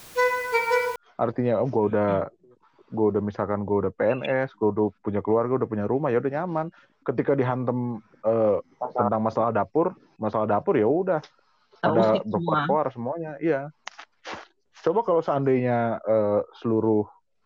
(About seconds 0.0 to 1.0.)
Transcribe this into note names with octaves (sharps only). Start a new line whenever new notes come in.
B4
A#4
B4